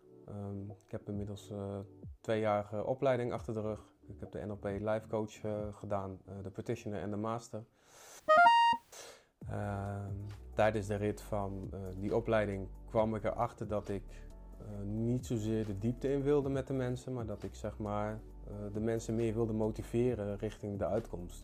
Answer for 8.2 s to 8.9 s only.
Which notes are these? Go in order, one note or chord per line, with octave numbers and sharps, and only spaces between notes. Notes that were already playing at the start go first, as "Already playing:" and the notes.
D#5
F5
A#5